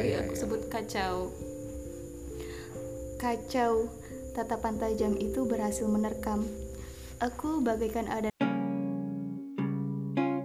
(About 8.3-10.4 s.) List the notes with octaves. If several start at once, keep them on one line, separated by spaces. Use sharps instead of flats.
F2 C#3 G3 A#3 C#4
C#2 C#3 G3
C#4 F4